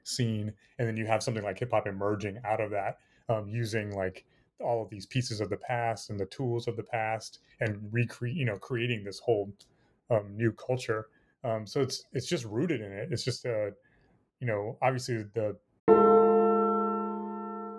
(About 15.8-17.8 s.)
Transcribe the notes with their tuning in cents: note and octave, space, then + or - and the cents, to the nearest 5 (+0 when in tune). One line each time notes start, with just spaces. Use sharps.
G#3 +0 F4 +0 A4 +25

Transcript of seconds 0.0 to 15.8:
scene, and then you have something like hip hop emerging out of that, um, using like all of these pieces of the past and the tools of the past, and recreate, you know, creating this whole um, new culture. Um, so it's it's just rooted in it. It's just a, you know, obviously the